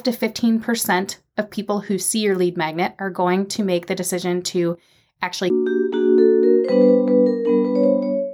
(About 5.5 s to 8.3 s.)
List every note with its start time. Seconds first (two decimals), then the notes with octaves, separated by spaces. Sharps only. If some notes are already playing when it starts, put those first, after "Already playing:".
Already playing: A#3 D4 F#4
5.66 G4
5.92 A#3 D4 F#4 G#4
6.18 A4
6.43 A#4
6.64 C5
6.69 G3 B3 D4 B4
6.82 B4
6.88 C5
7.08 B4
7.26 A#4
7.45 G3 B3 D4 A#4
7.65 B4
7.75 C#5
7.83 C5
8.02 C#5